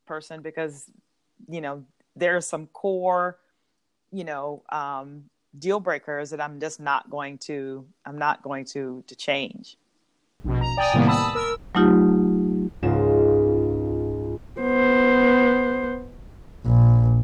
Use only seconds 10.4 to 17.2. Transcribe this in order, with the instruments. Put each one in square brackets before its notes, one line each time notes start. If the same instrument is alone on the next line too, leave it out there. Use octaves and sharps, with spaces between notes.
[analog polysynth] A#1 B2
A#5
D5 G5 G#5 A#5 D#6
A2 C3 D#3 G3 A#3 B3
A5 B5 D#6 E6
A#4 E6
[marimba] F#3 A3 D#4 F4 G4
[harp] C#2 G#2 G#3 C#4 F4 E7
[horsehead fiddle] B3 C5
[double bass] A#1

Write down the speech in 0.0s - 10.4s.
person because, you know, there's some core, you know, um, deal breakers that I'm just not going to, I'm not going to, to change.